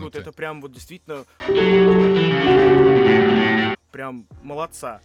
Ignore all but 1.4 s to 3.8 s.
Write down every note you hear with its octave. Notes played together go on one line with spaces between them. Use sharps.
G4
F#3 A4
G4
A4
E3
C#3
D3
F#4
C#3
G4
F#4
F#4
C#3
B2
A2
G2
B2
A2
A2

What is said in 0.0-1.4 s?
круто, это прям вот действительно